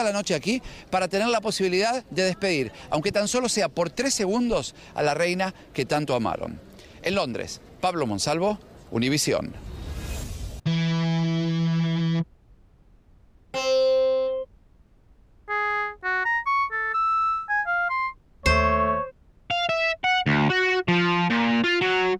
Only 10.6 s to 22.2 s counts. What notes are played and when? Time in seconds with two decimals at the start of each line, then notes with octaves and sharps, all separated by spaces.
10.67 E3 E4
13.54 C4
15.49 G#4
16.04 F#4
16.25 A#5
16.46 C#6
16.72 A4
16.94 E6
17.49 G#5
17.66 F5
17.90 C6
18.46 D#2 A3 C5 C#5
19.51 F5
19.69 E5
20.04 F#5
20.26 D2
20.50 F#4
20.88 F3
21.30 A#2
21.64 F4
21.81 F#3